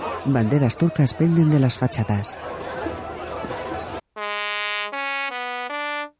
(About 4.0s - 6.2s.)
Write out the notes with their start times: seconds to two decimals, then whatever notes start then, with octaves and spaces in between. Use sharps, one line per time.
4.18 G#3
4.93 C#4
5.31 B3
5.70 D4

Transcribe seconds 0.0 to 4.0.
Banderas turcas penden de las fachadas.